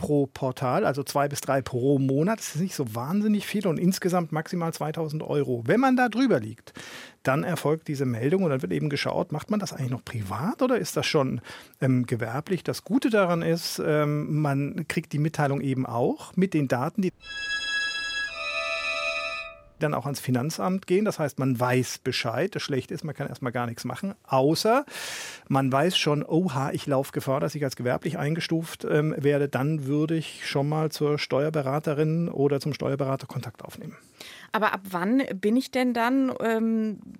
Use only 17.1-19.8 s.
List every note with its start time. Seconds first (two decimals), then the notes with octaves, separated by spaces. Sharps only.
17.25 E6 G#6
18.31 D5 E5 D#6 E6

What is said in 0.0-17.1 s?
pro Portal, also zwei bis drei pro Monat. Das ist nicht so wahnsinnig viel und insgesamt maximal 2000 Euro. Wenn man da drüber liegt, dann erfolgt diese Meldung und dann wird eben geschaut, macht man das eigentlich noch privat oder ist das schon ähm, gewerblich? Das Gute daran ist, ähm, man kriegt die Mitteilung eben auch mit den Daten, die